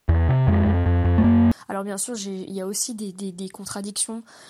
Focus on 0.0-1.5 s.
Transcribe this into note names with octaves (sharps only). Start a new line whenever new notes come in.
E2
C3
F2 G#3
F2
F2
F2
A3
F#2 A#3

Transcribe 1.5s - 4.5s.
Alors bien sûr il y a aussi des, des, contradictions